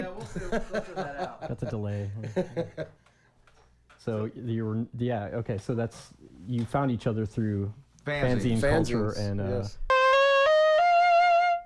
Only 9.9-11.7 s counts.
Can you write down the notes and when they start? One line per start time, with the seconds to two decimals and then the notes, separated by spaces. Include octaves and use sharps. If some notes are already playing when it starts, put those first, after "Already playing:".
Already playing: C5
10.13 C#5
10.46 D#5
10.78 F5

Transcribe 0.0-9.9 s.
Yeah, we'll see. We'll filter that out. That's a delay. so you were yeah okay. So that's you found each other through Fanzine. fanzine culture Fanzines, and uh, yes.